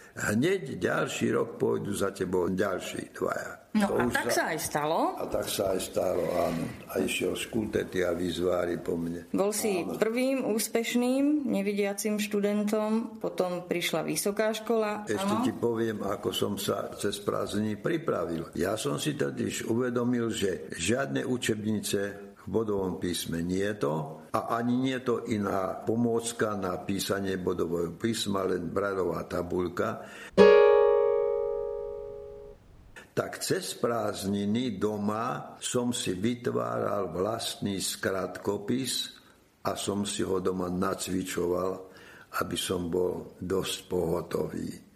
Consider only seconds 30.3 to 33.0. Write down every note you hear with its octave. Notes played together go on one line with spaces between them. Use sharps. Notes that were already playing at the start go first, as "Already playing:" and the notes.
G#4 A#4 C#5 D5